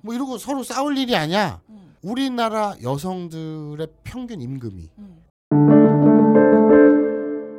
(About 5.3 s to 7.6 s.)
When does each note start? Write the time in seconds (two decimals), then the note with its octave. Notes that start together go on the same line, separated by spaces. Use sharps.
5.51 D3
5.68 A3 D4
5.84 D3
6.02 A3 D4
6.19 A3
6.35 D4 A4 C5
6.52 A3
6.69 D4 A4 C5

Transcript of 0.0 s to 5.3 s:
뭐 이러고 서로 싸울 일이 아니야. 음. 우리나라 여성들의 평균 임금이 음.